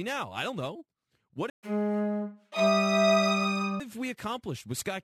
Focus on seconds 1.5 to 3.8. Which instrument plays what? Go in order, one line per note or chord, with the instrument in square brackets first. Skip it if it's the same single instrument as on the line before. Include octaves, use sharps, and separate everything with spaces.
[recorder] G#3
[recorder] G3 [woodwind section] E5 [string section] D#6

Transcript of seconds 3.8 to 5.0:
have we accomplished with Scott